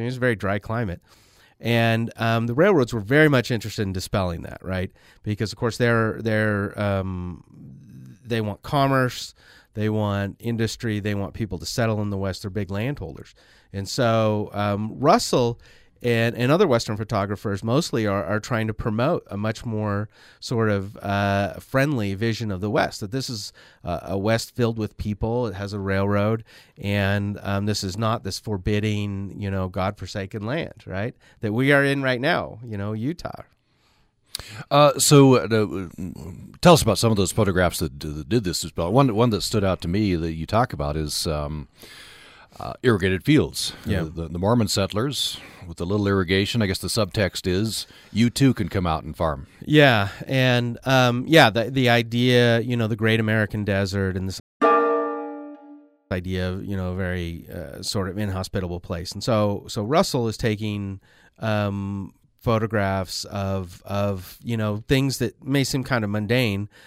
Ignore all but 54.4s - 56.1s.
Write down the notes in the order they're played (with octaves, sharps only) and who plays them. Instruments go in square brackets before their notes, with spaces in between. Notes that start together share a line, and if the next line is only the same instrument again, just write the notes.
[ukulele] D4 A#4 E5 G#5